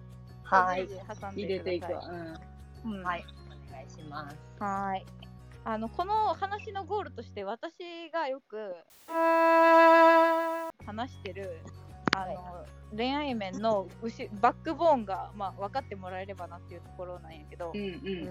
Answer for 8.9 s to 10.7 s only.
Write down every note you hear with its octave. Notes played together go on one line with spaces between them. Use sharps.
E4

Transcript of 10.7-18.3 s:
話してるあの、恋愛面の後バックボーンが、まあ、分かってもらえればなっていうところなんやけど、うんう